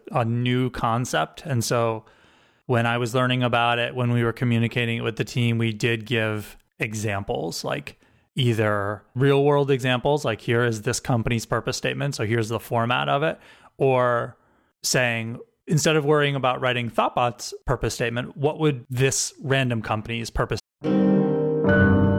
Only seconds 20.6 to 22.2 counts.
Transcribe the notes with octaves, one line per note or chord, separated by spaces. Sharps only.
D3 D#3 G3 C4
F1 G2 D3 D5 F#6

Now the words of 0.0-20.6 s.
a new concept. And so when I was learning about it, when we were communicating it with the team, we did give examples like either real world examples, like here is this company's purpose statement. So here's the format of it, or saying, instead of worrying about writing Thoughtbot's purpose statement, what would this random company's purpose